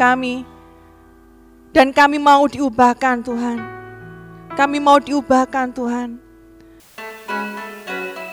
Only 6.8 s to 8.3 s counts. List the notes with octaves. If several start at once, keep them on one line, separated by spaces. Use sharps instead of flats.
A3
G#3 C#4 F#4 B4
A3
F#3 C#4 F#4 B4
E4